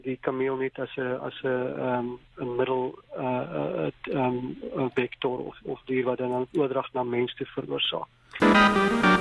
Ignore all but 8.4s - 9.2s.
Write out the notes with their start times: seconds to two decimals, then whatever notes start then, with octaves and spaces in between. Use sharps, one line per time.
8.42 G#3 A#3 D4 E4 B4
8.55 G#3 D#5 G5 B5 D#6 F6
8.76 G3 G4
8.91 A#3
9.03 F#3 D4 A#4 G5 D6 F6